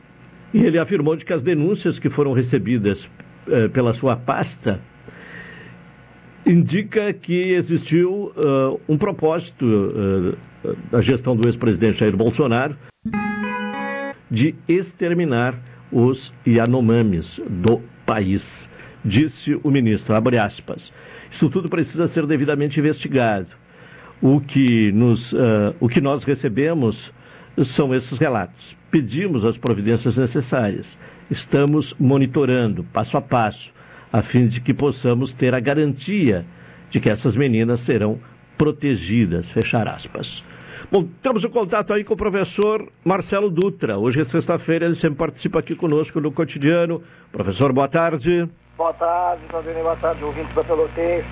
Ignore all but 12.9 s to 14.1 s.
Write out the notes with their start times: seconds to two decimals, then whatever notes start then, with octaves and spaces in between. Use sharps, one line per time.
13.05 A3
13.13 G#3 G#4
13.43 B4
13.73 C#4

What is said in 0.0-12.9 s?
e ele afirmou de que as denúncias que foram recebidas eh, pela sua pasta indica que existiu uh, um propósito uh, da gestão do ex-presidente Jair Bolsonaro